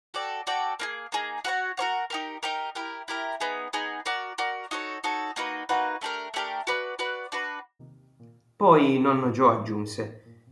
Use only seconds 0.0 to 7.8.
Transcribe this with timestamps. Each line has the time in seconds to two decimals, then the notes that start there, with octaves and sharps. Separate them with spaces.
0.14 F#4 A4 D5 G5
0.47 F#4 A4 D5 G5
0.79 A#3 D#4 G#4
1.12 A#3 D#4 G#4
1.44 F#4 A#4 C#5 F#5
1.77 F#4 A#4 C#5 F#5
2.10 D#4 G4 A#4
2.43 D#4 G4 A#4
2.75 E4 G4 A#4
3.08 E4 G4 A#4
3.40 B3 D#4 G#4
3.73 B3 D#4 G#4
4.06 F#4 A#4 D5
4.38 F#4 A#4 D5
4.71 D#4 F#4 A4 C#5
5.04 D#4 F#4 A4 C#5
5.36 A#3 D#4 F#4 B4
5.69 A#3 D#4 F#4 B4
6.01 A3 D4 G4 A#4
6.34 A3 D4 G4 A#4
6.67 F#4 B4 D5
6.99 F#4 B4 D5
7.32 D4 F#4 B4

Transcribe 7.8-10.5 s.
Poi nonno Joe aggiunse